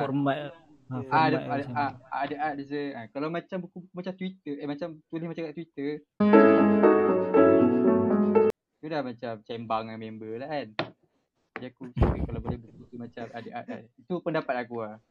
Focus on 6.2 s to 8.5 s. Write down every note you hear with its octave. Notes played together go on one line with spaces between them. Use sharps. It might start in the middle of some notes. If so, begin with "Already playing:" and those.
Already playing: G#3
C#4 E4 A4
G#3
D#4 F#4 A4
F#3
C#4 E4 A4
B2
F#3 A3
G#3
A4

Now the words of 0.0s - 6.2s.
format. Ha, Ah, ada ada, ah, ada art dia. Ah, kalau macam buku-buku macam Twitter, eh macam tulis macam kat Twitter,